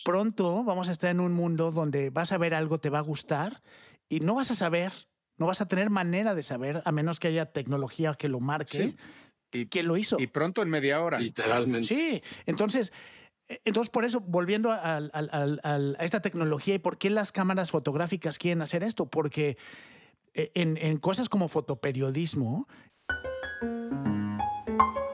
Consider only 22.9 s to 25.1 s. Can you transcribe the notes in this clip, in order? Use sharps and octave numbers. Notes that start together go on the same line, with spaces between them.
F#6
C5
G#6
A#3
C#3
G#2
G#5
A3
C6
C#5